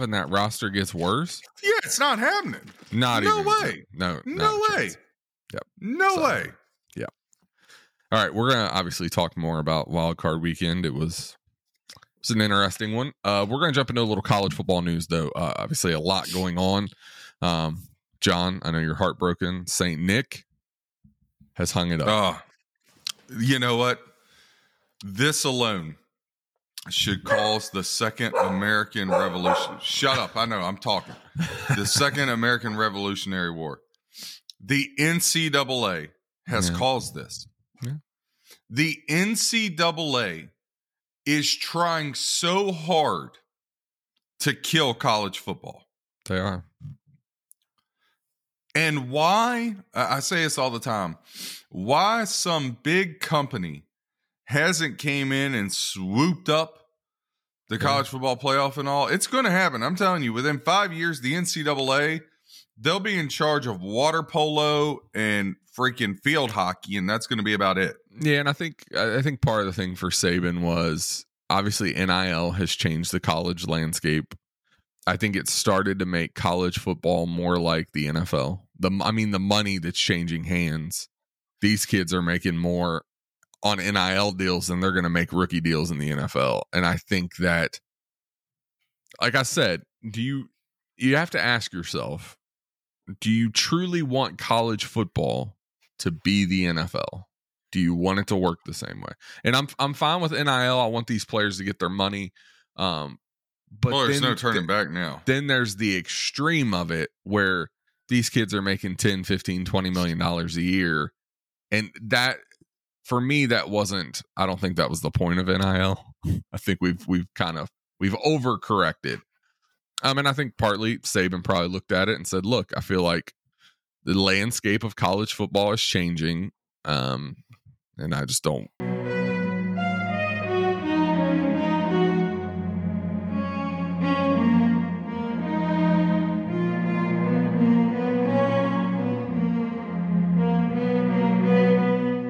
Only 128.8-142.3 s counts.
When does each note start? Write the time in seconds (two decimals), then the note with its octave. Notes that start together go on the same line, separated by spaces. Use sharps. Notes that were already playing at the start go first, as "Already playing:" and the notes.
Already playing: B2 F#3
129.05 B4
129.40 G#2 F#3
129.76 F5
130.12 D#5
130.46 F#4
130.82 F2 F3 G#3 D#4
131.17 C#4
131.53 D#4
131.89 F#4
132.23 F#2 F3 G#3
133.30 C#4
133.65 F#2 F3 G#3
134.01 C#4
134.37 A#3
135.07 F2 F3 G#3 A#3
135.43 D#4
136.49 A#2 F3 G#3 F4
136.84 F4
137.20 B3
137.55 A#3
137.91 A#2 F#3 B3
138.26 C#4
138.97 B3
139.32 F2 F3 G#3 A#3
140.38 A#3
140.74 B2 F#3 B3
141.09 A#3
141.45 B3
141.80 B3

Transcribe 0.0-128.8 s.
and that roster gets worse. Yeah, it's not happening. Not No even way. No, No way. Yep. No So- way. All right, we're gonna obviously talk more about Wild Card Weekend. It was it's an interesting one. Uh, we're gonna jump into a little college football news, though. Uh, obviously, a lot going on. Um, Jon, I know you're heartbroken. Saint Nick has hung it up. Oh, you know what? This alone should cause the second American Revolution. Shut up. I know I'm talking. The second American Revolutionary War. The NCAA has Yeah. caused this. The NCAA is trying so hard to kill college football. they are. And why? I I say this all the time. Why some big company hasn't came in and swooped up the college football playoff and all? It's going to happen. I'm telling you. Within five years, the NCAA they'll be in charge of water polo and freaking field hockey, and that's going to be about it. Yeah, and I think I think part of the thing for Saban was obviously NIL has changed the college landscape. I think it started to make college football more like the NFL. The I mean the money that's changing hands. These kids are making more on NIL deals than they're going to make rookie deals in the NFL. And I think that like I said, do you you have to ask yourself, do you truly want college football to be the NFL? Do you want it to work the same way? And I'm I'm fine with NIL. I want these players to get their money. Um, but well, there's then, no turning back now. then there's the extreme of it where these kids are making 10, 15, 20 million dollars a year. And that for me, that wasn't I don't think that was the point of NIL. I think we've we've kind of we've overcorrected. Um, and I think partly Saban probably looked at it and said, look, I feel like the landscape of college football is changing. Um, and I just don't